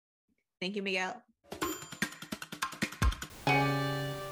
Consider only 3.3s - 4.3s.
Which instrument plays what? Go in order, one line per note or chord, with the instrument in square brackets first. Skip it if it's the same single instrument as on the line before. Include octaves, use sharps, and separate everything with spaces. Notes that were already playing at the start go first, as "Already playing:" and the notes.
[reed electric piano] C#3 [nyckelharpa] G4 D5 [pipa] F#5 G#5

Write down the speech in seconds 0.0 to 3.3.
Thank you, Miguel.